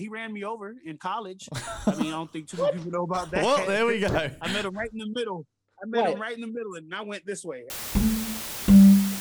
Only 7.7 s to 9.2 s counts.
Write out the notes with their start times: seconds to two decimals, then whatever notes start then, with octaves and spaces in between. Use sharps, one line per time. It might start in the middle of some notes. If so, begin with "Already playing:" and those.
7.95 G3
8.00 A3
8.68 G3